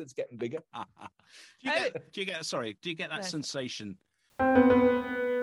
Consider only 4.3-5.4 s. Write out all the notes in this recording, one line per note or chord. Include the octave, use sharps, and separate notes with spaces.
C4
B3
B3